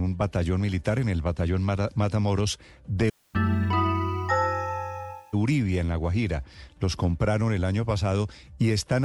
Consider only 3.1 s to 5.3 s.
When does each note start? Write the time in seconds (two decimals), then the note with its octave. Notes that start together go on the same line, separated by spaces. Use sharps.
3.35 F#2 G3 A3 E4
3.70 E4 F#4 B5 D#6
4.29 C5 G#5 A5 E6 A#6